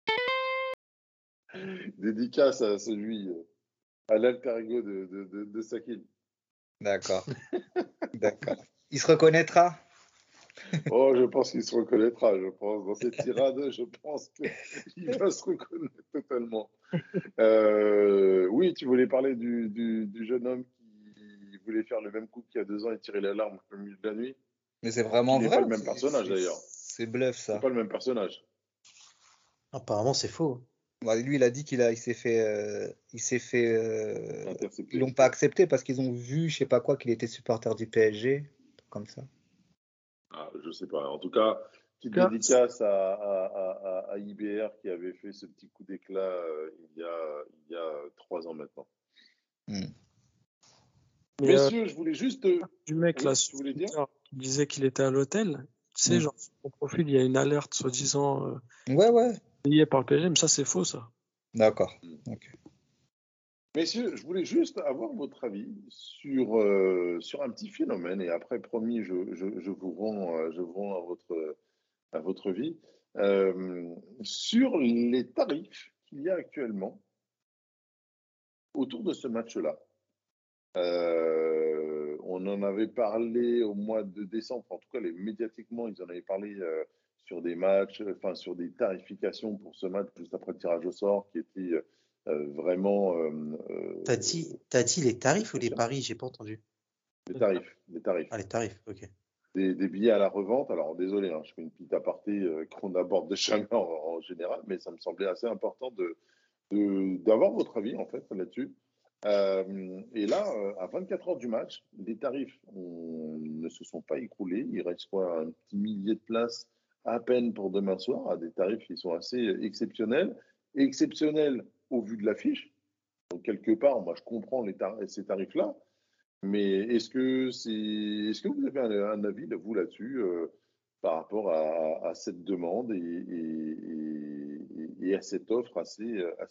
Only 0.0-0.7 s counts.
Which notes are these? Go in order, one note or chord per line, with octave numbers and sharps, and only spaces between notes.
A4
B4
C5